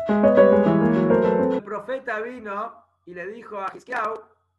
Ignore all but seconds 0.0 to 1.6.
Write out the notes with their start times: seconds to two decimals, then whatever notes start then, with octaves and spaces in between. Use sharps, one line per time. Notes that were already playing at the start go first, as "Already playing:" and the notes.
Already playing: E5
0.09 G#3
0.23 B3 C#5 D#5
0.37 G3 B4 C#5
0.52 G#3
0.66 E3
0.81 A#3
0.96 F#3
1.10 A3 A#4 C5
1.24 F#3 A4 B4
1.39 C4